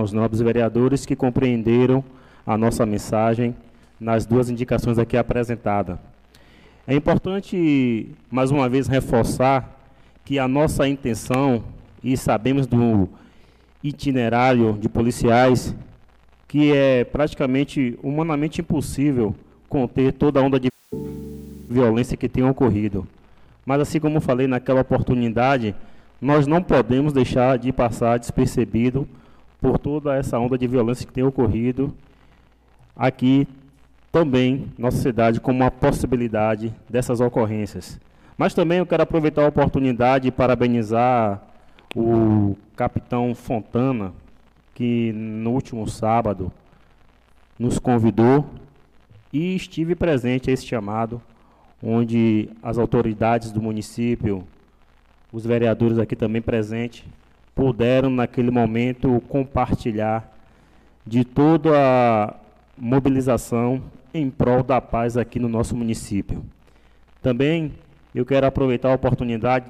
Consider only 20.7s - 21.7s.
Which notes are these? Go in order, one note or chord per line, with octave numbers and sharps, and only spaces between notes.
D2 D3 G3 A4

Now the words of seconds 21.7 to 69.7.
violência que tem ocorrido. Mas, assim como falei naquela oportunidade, nós não podemos deixar de passar despercebido por toda essa onda de violência que tem ocorrido aqui também, nossa cidade, como uma possibilidade dessas ocorrências. Mas também eu quero aproveitar a oportunidade e parabenizar o capitão Fontana, que no último sábado nos convidou e estive presente a esse chamado, onde as autoridades do município, os vereadores aqui também presentes, puderam naquele momento compartilhar de toda a mobilização em prol da paz aqui no nosso município. Também eu quero aproveitar a oportunidade